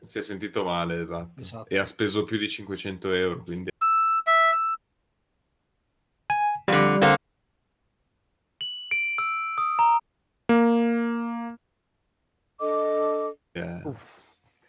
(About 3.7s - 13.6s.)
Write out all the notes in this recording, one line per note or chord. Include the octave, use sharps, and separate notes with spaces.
E6
E5
E6
G#5
F2 D3 G3
D3 A#3 C4
F#7
D7
E6
D#6
A#5
A#3
D4 A4 D#5 D6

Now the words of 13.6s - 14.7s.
è... Uff.